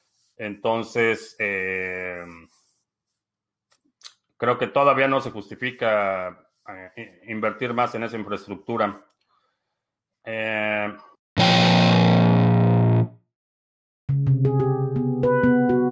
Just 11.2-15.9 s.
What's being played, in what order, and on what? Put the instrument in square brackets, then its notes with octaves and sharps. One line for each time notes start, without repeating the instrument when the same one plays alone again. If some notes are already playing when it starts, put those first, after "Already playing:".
[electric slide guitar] A#2 F3 C#5 G5
[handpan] C#3
C3
G#4
G4
B3
B4
B3
F#4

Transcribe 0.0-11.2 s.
Entonces, eh, creo que todavía no se justifica eh, invertir más en esa infraestructura. Eh,